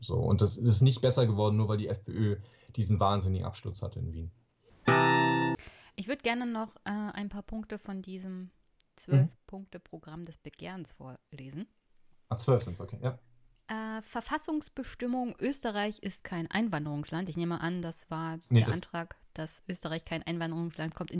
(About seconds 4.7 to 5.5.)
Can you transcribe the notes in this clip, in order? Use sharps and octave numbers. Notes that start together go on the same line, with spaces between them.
C3 E3 D#5 A5 A#5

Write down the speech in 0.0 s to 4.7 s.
So. Und das ist nicht besser geworden, nur weil die FPÖ diesen wahnsinnigen Absturz hatte in Wien.